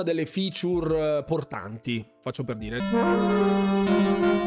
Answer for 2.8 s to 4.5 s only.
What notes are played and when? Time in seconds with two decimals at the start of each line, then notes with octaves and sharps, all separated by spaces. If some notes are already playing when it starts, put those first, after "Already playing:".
Already playing: G3
2.91 A#3
3.03 F4
3.14 G#4
3.27 G#4
3.39 G4
3.87 G#3 F4
3.98 G3 G4
4.19 G#3 F4